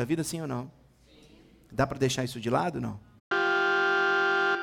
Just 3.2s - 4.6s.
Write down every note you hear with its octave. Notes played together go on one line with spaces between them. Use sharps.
F4 G4